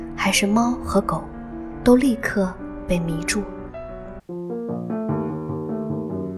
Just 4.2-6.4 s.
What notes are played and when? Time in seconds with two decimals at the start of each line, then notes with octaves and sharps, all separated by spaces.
4.29 F3
4.50 A#3
4.69 A#1
4.90 A3
5.09 D#2
5.29 D#2
5.49 D#2
5.69 A3
5.89 D#2
6.10 F#2